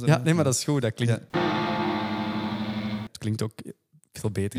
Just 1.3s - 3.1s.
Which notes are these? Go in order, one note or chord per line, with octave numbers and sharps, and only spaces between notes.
B1 G#2 D#3 F3 A3